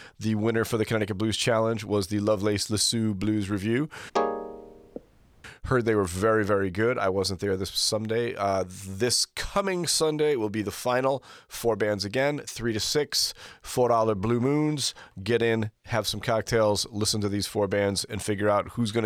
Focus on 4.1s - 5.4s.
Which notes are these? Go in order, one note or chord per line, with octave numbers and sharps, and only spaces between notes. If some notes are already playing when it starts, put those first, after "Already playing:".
G3 A#3 D#4 G#4 C#5